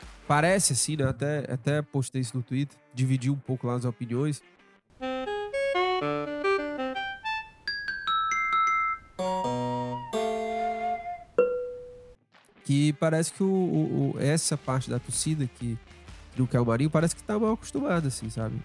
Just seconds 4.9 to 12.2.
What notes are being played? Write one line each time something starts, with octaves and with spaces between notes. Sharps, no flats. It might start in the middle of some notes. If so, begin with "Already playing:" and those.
C4
G#4
C#5
F#4
D3
D4
G4
D4
C4
G5
A5
G#6
G6
E6
C7
E6
C7
F#3 A#5
B2
A3 G4 F5
B4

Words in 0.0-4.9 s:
parece assim, né? Até, até postei isso no Twitter, dividi um pouco lá as opiniões,